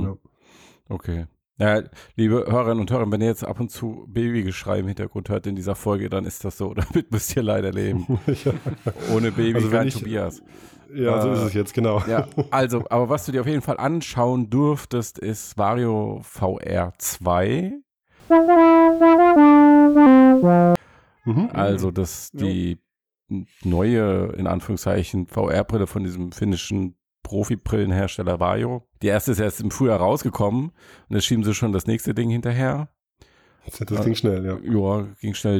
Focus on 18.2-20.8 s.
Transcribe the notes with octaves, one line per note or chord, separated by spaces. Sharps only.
E4
F4
E4
E4
F4
D4
D4
C4
F3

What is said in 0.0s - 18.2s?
Ja. Okay. Ja, liebe Hörerinnen und Hörer, wenn ihr jetzt ab und zu Babygeschrei im Hintergrund hört in dieser Folge, dann ist das so. Damit müsst ihr leider leben. ja, Ohne Baby Also kein ich- Tobias. ja, so Äh, ist es jetzt, genau. Ja, also, aber was du dir auf jeden Fall anschauen durftest, ist Vario VR 2.